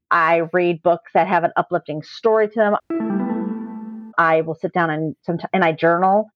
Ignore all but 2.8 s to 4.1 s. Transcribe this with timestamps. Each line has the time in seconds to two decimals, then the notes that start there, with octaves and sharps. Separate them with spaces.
2.90 E4
3.00 A3
3.10 G3
3.20 B3
3.29 A3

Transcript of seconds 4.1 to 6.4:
I will sit down and and I journal.